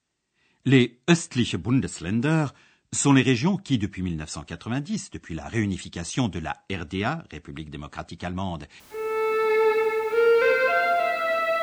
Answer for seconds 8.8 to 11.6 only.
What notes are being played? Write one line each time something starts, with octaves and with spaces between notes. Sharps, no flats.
A4
A#4
C5
F5
E5